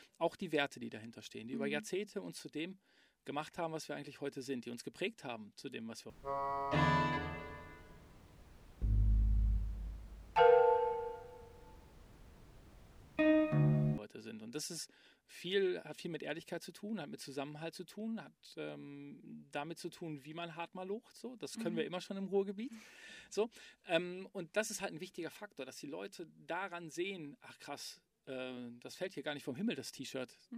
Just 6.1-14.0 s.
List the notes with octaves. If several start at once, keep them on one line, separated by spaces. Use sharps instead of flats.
C#3
E2 D3 D4 E4 D#5
G#1 F2
A#4 B4 F5 G5 A5
D#4
D2